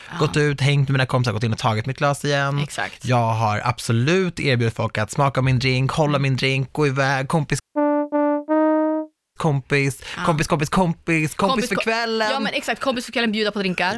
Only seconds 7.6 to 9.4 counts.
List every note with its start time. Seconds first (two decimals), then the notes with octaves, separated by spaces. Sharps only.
7.76 D4
8.12 D4
8.49 D#4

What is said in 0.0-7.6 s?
gått ut, hängt med mina kompisar, gått in och tagit mitt glas igen. Exakt. Jag har absolut erbjudit folk att smaka min drink, hålla min drink, gå iväg, kompis,